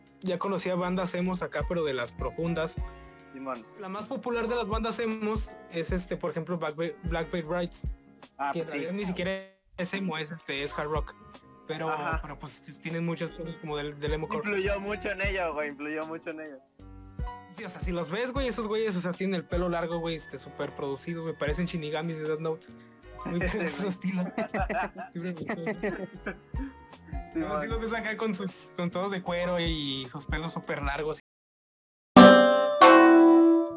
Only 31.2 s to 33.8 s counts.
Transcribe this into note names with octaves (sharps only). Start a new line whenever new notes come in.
C#3 G3 B3 C4 D5
A3 C4 E4 F#4 F#5 C#6